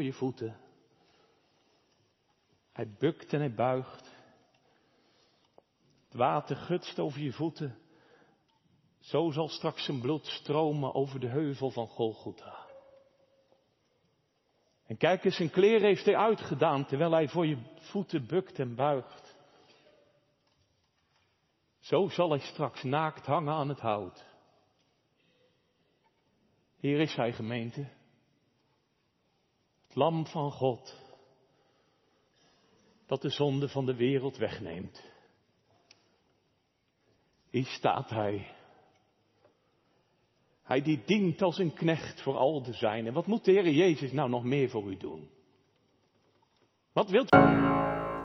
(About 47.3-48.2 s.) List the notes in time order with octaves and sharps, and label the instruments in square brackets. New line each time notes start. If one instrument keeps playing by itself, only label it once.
[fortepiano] A1 C#3 F#5 F6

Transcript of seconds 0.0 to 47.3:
je voeten. Hij bukt en hij buigt. Het water gutst over je voeten. Zo zal straks zijn bloed stromen over de heuvel van Golgotha. En kijk eens, zijn kleren heeft hij uitgedaan terwijl hij voor je voeten bukt en buigt. Zo zal hij straks naakt hangen aan het hout. Hier is hij gemeente. Het lam van God. Dat de zonde van de wereld wegneemt. Hier staat hij. Hij die dient als een knecht voor al de zijnen. Wat moet de Heer Jezus nou nog meer voor u doen? Wat wilt